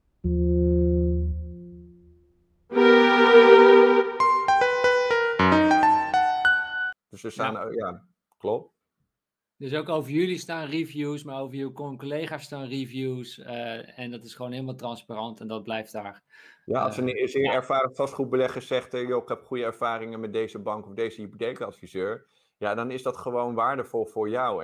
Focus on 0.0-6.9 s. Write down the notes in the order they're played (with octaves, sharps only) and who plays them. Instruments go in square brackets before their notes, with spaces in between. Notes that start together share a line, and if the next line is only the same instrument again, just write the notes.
[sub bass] D#2 [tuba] F3
[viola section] B3 G4 A#4
[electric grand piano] C6
G5
B4
B4
A#4
F#2
D#4
G5
A5
F#5
F#6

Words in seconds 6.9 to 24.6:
Dus er staan, ja, ja klopt. Dus ook over jullie staan reviews, maar over je collega's staan reviews. Uh, en dat is gewoon helemaal transparant en dat blijft daar. Ja, als een zeer ja. ervaren vastgoedbelegger zegt, uh, joh, ik heb goede ervaringen met deze bank of deze hypotheekadviseur. Ja, dan is dat gewoon waardevol voor jou.